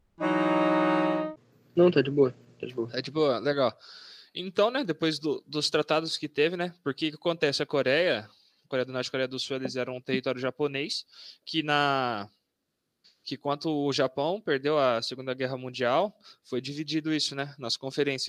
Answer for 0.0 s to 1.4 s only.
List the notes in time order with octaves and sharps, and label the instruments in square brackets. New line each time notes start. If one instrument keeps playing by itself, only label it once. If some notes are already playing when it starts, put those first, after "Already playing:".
[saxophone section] E3 F#3 D#4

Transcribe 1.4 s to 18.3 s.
Não, tá de boa. Tá de boa. É de boa, legal. Então, né, depois do- dos tratados que teve, né, porque que acontece? A Coreia, Coreia do Norte e Coreia do Sul, eles eram um território japonês, que na que quando o Japão perdeu a Segunda Guerra Mundial, foi dividido isso, né, nas conferências.